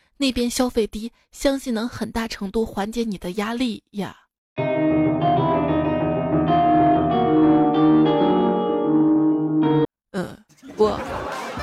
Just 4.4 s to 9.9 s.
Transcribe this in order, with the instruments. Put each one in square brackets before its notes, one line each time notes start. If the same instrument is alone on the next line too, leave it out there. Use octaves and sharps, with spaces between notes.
[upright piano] C3 [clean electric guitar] D#4
[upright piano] D#3
E2
C3
[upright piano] E2 [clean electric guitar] F4
[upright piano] C3 [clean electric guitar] E4
[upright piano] E2 [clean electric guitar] D4
[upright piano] E2 [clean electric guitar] D#4
[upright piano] E2 [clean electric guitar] D#4
[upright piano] E2
C3
E2
[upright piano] E2 [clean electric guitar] F4
[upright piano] D#3
C3
E2
[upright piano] A#3 [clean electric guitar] F#4
[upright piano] D#3
D4
A#3
[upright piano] D#3 [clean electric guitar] G4
[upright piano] A#3
[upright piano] D4 [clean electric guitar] G#4
[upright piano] F#3
A#3
A#3
D4
D#3
D#3
D#3
D#3
D#3
[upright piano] D3 [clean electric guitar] A#4